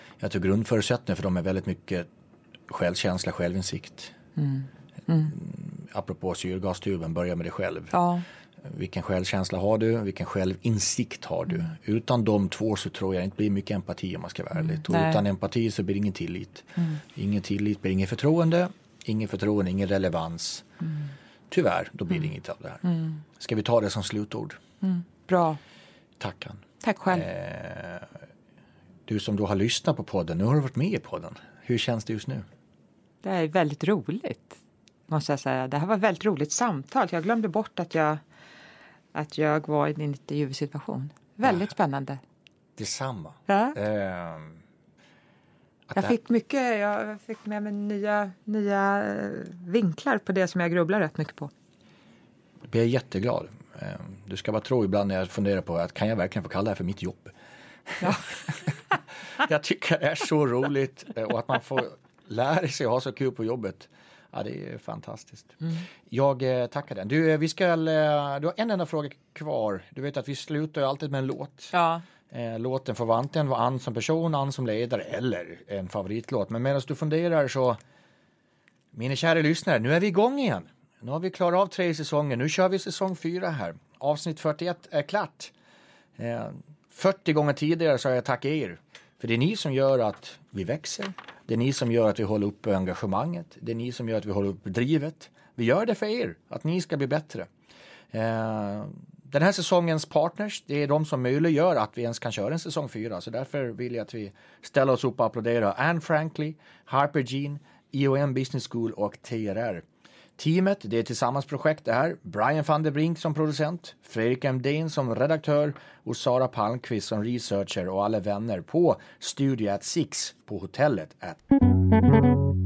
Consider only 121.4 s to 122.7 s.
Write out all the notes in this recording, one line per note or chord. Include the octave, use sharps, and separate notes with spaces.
C#4
F#2 B3
A3
B3
C#3 A3
B3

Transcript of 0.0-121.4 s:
jag tror grundförutsättningen för dem är väldigt mycket självkänsla, självinsikt. Mm. Mm. Apropå syrgastuben, börja med dig själv. Ja. Vilken självkänsla har du? Vilken självinsikt har du? Mm. Utan de två så tror jag inte blir mycket empati om man ska vara ärlig. Och utan empati så blir det ingen tillit. Mm. Ingen tillit blir ingen förtroende. Ingen förtroende, ingen relevans. Mm. Tyvärr, då blir det inget av det här. Mm. Ska vi ta det som slutord? Mm. Bra. Tackan. Tack själv. Eh, du som då har lyssnat på podden, nu har du varit med i podden. Hur känns det just nu? Det är väldigt roligt. Måste jag säga. Det här var ett väldigt roligt samtal. Jag glömde bort att jag, att jag var i en intervjusituation. Väldigt ja. spännande. Detsamma. Ja. Eh, jag fick mycket, jag fick med mig nya, nya vinklar på det som jag grubblar rätt mycket på. Jag är jätteglad. Du ska bara tro ibland när jag funderar på att kan jag verkligen få kalla det här för mitt jobb? Ja. jag tycker det är så roligt och att man får lära sig att ha så kul på jobbet. Ja, det är fantastiskt. Mm. Jag eh, tackar den. Du, vi ska, eh, du har en enda fråga kvar. Du vet att vi slutar ju alltid med en låt. Ja. Eh, låten får antingen vara Ann som person, Ann som ledare eller en favoritlåt. Men medan du funderar så, mina kära lyssnare, nu är vi igång igen. Nu har vi klarat av tre säsonger, nu kör vi säsong fyra här. Avsnitt 41 är klart. Eh, 40 gånger tidigare så har jag tackat er. För det är ni som gör att vi växer. Det är ni som gör att vi håller uppe engagemanget. Det är ni som gör att vi håller uppe drivet. Vi gör det för er, att ni ska bli bättre. Eh, den här säsongens partners, det är de som möjliggör att vi ens kan köra en säsong fyra. Så därför vill jag att vi ställer oss upp och applåderar Anne Franklin, Harper Jean, IOM Business School och TRR. Teamet, det är tillsammans projekt det här. Brian van der Brink som producent, Fredrik Emdén som redaktör och Sara Palmqvist som researcher och alla vänner på Studio at Six på hotellet at